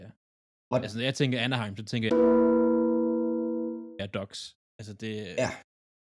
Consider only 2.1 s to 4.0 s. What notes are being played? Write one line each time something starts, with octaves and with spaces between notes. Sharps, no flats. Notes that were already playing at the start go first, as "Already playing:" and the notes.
A#3 E4 B4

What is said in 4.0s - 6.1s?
jeg Ducks. Altså, det, Ja.